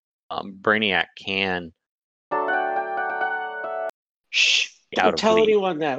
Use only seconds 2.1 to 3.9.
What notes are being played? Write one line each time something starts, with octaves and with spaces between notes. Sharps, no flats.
F#3 A3 D4 A5
F#5
G5
G5
F#5
G5
F#5
E5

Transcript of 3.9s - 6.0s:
Shh! Out Don't of tell league. anyone that.